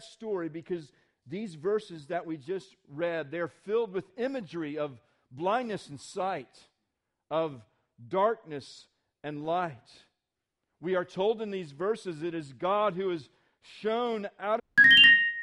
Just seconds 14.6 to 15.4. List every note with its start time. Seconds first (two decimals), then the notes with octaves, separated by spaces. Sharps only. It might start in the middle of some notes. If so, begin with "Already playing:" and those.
14.78 G#6
14.84 A#6
14.91 G7
14.97 F7
15.04 A#6